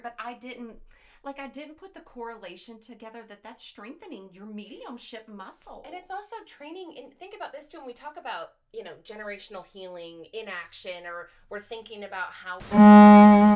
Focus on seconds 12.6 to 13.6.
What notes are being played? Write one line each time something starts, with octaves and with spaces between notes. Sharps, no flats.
G#3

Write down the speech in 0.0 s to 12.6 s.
But I didn't, like, I didn't put the correlation together that that's strengthening your mediumship muscle. And it's also training. And think about this too. When we talk about you know generational healing in action, or we're thinking about how